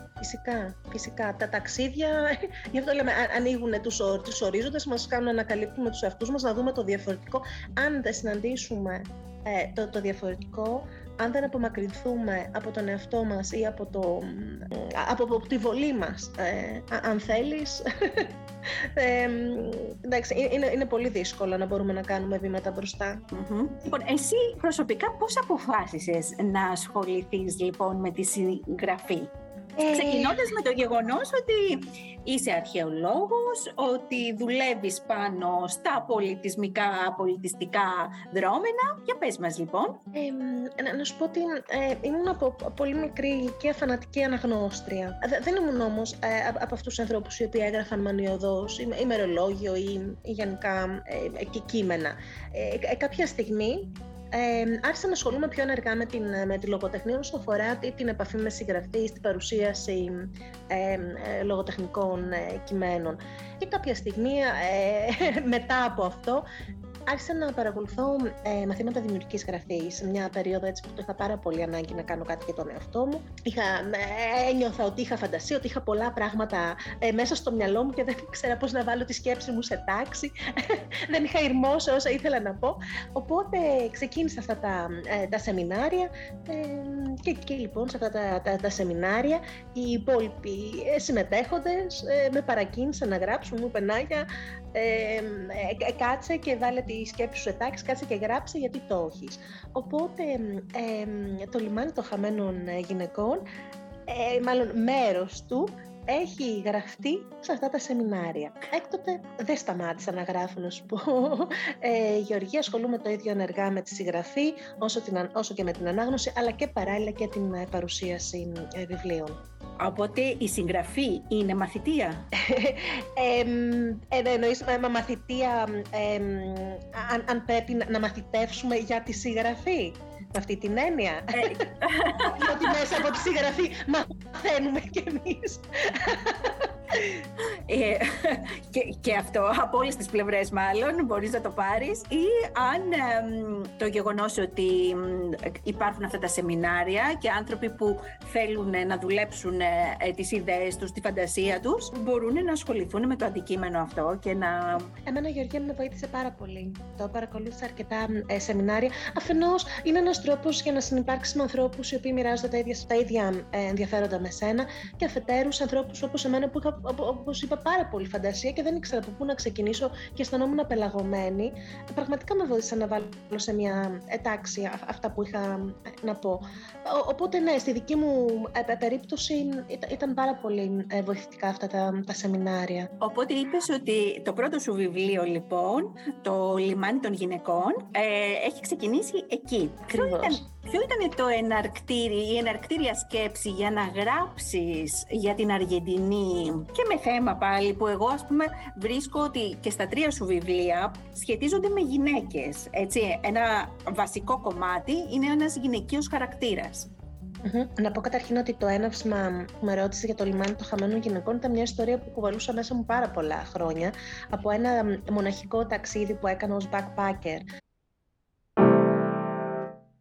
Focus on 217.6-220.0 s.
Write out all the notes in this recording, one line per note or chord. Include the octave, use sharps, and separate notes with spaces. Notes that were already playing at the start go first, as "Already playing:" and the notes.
C3 E3 G3 A3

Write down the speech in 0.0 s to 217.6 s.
Φυσικά, φυσικά. Τα ταξίδια, γι' αυτό λέμε, ανοίγουν τους, τους ορίζοντες, μας κάνουν να ανακαλύπτουμε τους εαυτούς μας, να δούμε το διαφορετικό. Αν δεν συναντήσουμε ε, το, το διαφορετικό, αν δεν απομακρυνθούμε από τον εαυτό μας ή από, το, από, από τη βολή μας, ε, αν θέλεις, ε, εντάξει, είναι, είναι πολύ δύσκολο να μπορούμε να κάνουμε βήματα μπροστά. Λοιπόν, εσύ προσωπικά πώς αποφάσισες να ασχοληθείς λοιπόν με τη συγγραφή; Ε... Ξεκινώντας με το γεγονός ότι είσαι αρχαιολόγος, ότι δουλεύεις πάνω στα πολιτισμικά, πολιτιστικά δρόμενα. Για πες μας λοιπόν. Ε, να σου πω ότι ε, ήμουν από πολύ μικρή ηλικία φανατική αναγνώστρια. Δεν ήμουν όμως ε, από αυτούς τους ανθρώπους οι οποίοι έγραφαν μανιωδώς, ημερολόγιο ή, ή γενικά ε, και κείμενα. Ε, κάποια στιγμή ε, άρχισα να ασχολούμαι πιο ενεργά με την, με τη λογοτεχνία όσον αφορά την επαφή με συγγραφή, την παρουσίαση ε, λογοτεχνικών ε, κειμένων. Και κάποια στιγμή ε, μετά από αυτό άρχισα να παρακολουθώ ε, μαθήματα δημιουργικής γραφής σε μια περίοδο έτσι που το είχα πάρα πολύ ανάγκη να κάνω κάτι για τον εαυτό μου. Είχα, ε, ένιωθα ότι είχα φαντασία, ότι είχα πολλά πράγματα ε, μέσα στο μυαλό μου και δεν ήξερα πώς να βάλω τη σκέψη μου σε τάξη. δεν είχα ηρμώσει όσα ήθελα να πω. Οπότε ξεκίνησα αυτά τα, ε, τα σεμινάρια ε, και, και λοιπόν σε αυτά τα, τα, τα σεμινάρια οι υπόλοιποι ε, συμμετέχοντες με παρακίνησαν να γράψουν, μου είπε κάτσε και βάλε τη σκέψη σου εντάξει, κάτσε και γράψε γιατί το έχεις. Οπότε το λιμάνι των χαμένων ε, γυναικών, ε, μάλλον μέρος του, έχει γραφτεί σε αυτά τα σεμινάρια. Έκτοτε δεν σταμάτησα να γράφω, να σου πω. Ε, Γεωργία, ασχολούμαι το ίδιο ενεργά με τη συγγραφή, όσο, την, όσο και με την ανάγνωση, αλλά και παράλληλα και την ε, παρουσίαση ε, βιβλίων. Οπότε η συγγραφή είναι μαθητεία; ε, ε, εννοείς με μαθητεία αν, αν πρέπει να μαθητεύσουμε για τη συγγραφή; Με αυτή την έννοια. Ε, ότι μέσα από τη συγγραφή μαθαίνουμε κι εμείς. Ε, και, και αυτό από όλες τις πλευρές μάλλον μπορείς να το πάρεις ή αν το γεγονός ότι υπάρχουν αυτά τα σεμινάρια και άνθρωποι που θέλουν να δουλέψουν ε, τις ιδέες τους, τη φαντασία τους μπορούν να ασχοληθούν με το αντικείμενο αυτό και να... Εμένα Γεωργία με βοήθησε πάρα πολύ. Το παρακολούθησα αρκετά ε, σεμινάρια. Αφενός είναι ένας τρόπος για να συνεπάρξεις με ανθρώπους οι οποίοι μοιράζονται τα ίδια, τα ίδια ενδιαφέροντα με σένα και αφετέρου ανθρώπους όπως εμένα που είχα όπως είπα, πάρα πολύ φαντασία και δεν ήξερα από πού να ξεκινήσω και αισθανόμουν απελαγωμένη. Πραγματικά με βοήθησε να βάλω σε μια ετάξη αυτά που είχα ε, να πω. Οπότε, ναι, στη δική μου ε, περίπτωση ήταν πάρα πολύ ε, βοηθητικά αυτά τα, τα σεμινάρια. Οπότε είπες ότι το πρώτο σου βιβλίο, λοιπόν, το «Λιμάνι των γυναικών», έχει ξεκινήσει εκεί. Ποιο ήταν, ποιο ήταν το εναρκτήρι, η εναρκτήρια σκέψη για να γράψεις για την Αργεντινή και με θέμα πάλι που εγώ ας πούμε βρίσκω ότι και στα τρία σου βιβλία σχετίζονται με γυναίκες. Έτσι, ένα βασικό κομμάτι είναι ένας γυναικείος χαρακτήρας. Να πω καταρχήν ότι το έναυσμα που με ρώτησες για το λιμάνι των χαμένων γυναικών ήταν μια ιστορία που κουβαλούσα μέσα μου πάρα πολλά χρόνια από ένα μοναχικό ταξίδι που έκανα ως backpacker